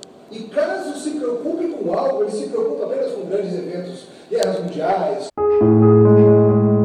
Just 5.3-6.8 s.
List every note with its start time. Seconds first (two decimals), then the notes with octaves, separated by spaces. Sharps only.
5.37 G#4
5.61 A2
5.82 G#4
6.05 G#3
6.27 G#3
6.49 G#3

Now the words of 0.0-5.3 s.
E caso se preocupe com algo, ele se preocupa apenas com grandes eventos, guerras mundiais,